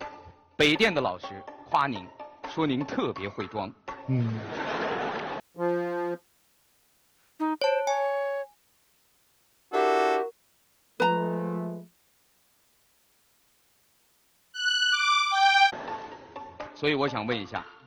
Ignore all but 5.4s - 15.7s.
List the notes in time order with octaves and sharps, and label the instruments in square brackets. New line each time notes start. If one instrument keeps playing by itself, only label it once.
[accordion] F3
[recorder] D#4
[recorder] C5 [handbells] C#5 A5
[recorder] C#5 [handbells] G#5
[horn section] D4 E4 A4 [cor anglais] F#4 [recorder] G4 [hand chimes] A#4
[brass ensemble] F3 G#3 A3 [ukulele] B4 A#5
[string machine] F#6
D6
G5